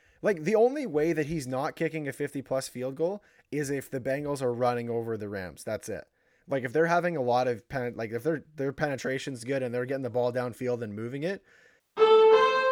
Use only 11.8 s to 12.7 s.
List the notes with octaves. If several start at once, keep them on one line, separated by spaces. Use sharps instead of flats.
A4
C5